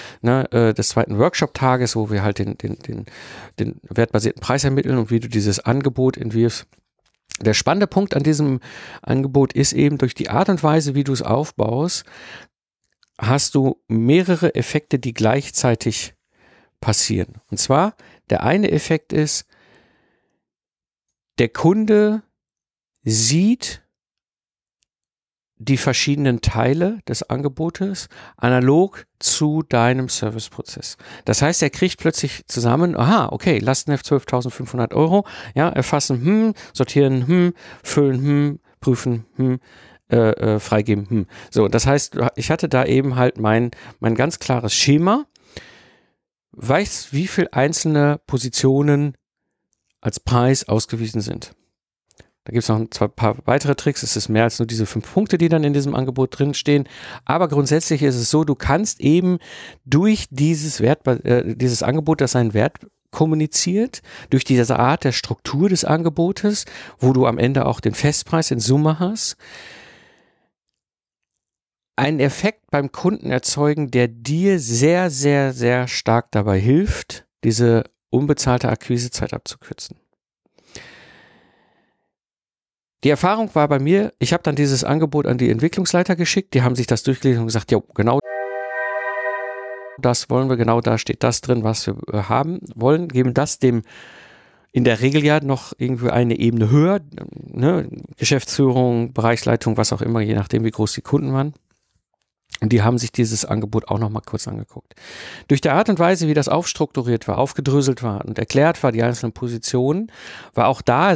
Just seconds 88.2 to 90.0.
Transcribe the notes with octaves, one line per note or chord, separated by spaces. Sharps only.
G4 B4 D#5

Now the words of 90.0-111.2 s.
das wollen wir, genau da steht das drin, was wir äh, haben wollen, geben das dem in der Regel ja noch irgendwie eine Ebene höher, ne, Geschäftsführung, Bereichsleitung, was auch immer, je nachdem, wie groß die Kunden waren. Und die haben sich dieses Angebot auch noch mal kurz angeguckt. Durch die Art und Weise, wie das aufstrukturiert war, aufgedröselt war und erklärt war, die einzelnen Positionen, war auch da